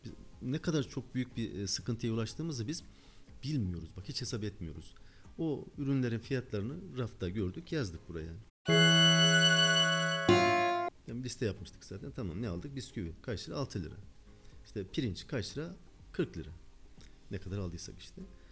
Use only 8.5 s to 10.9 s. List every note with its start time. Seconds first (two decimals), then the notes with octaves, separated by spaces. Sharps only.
8.68 E3 G#4 C#5 E5 C#6 F#6 C7
10.29 F4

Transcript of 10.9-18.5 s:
Yani liste yapmıştık zaten. Tamam ne aldık? Bisküvi kaç lira? 6 lira. İşte pirinç kaç lira? 40 lira. Ne kadar aldıysak işte.